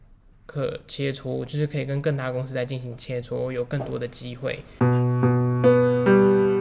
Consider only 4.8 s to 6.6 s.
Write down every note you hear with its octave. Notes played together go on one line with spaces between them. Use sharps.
B2
B2
B3
G3